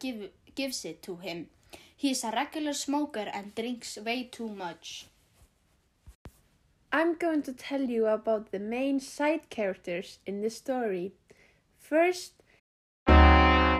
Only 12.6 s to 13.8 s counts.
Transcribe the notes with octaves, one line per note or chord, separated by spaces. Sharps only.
D2 C#3 F#3 C4 D#4 F#4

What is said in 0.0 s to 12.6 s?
give, gives it to him. He is a regular smoker and drinks way too much. I'm going to tell you about the main side characters in the story. First